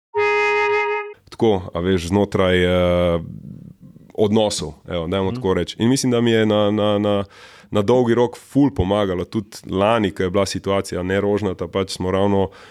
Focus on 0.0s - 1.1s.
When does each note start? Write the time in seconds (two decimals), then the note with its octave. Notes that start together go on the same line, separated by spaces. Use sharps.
0.13 G#4 A#5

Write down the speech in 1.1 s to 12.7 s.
tako, a veš, znotraj. Uh, Odnosov, evo, dajmo tako reči. In mislim, da mi je na, na, na, na dolgi rok ful pomagalo, tudi lani, ko je bila situacija nerožnata, pač smo ravno